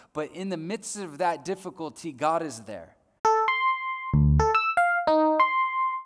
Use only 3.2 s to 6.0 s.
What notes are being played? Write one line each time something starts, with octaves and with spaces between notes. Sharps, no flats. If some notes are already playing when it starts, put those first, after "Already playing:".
A4
C6
D2
A4
E6
F5
D#4
C6